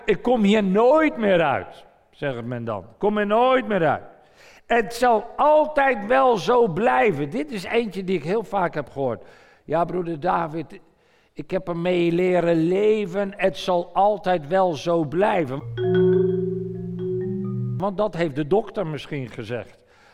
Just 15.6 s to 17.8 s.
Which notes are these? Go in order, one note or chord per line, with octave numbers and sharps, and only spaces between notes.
A#2
F#4
F3
F#4
A#2
G4
F3 F#4
A#2
F3
B2 F#4
G3
B2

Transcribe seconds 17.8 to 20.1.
Want dat heeft de dokter misschien gezegd.